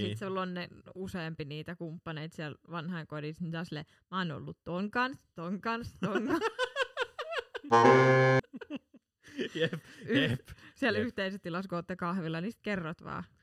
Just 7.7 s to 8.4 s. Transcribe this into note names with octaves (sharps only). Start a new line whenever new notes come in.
A#2
C3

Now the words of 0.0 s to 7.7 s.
sitten sulla on ne useampi niitä kumppaneita siellä vanhainkodissa, niin taas silleen, mä oon ollut ton kanssa, ton kanssa, ton kanssa.